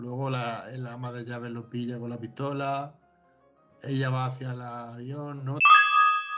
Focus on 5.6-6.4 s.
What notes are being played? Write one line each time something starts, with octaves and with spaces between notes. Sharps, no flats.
D6 D#6 G#6 E7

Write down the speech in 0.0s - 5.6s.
Luego la, el ama de llaves lo pilla con la pistola, ella va hacia el avión, ¿no?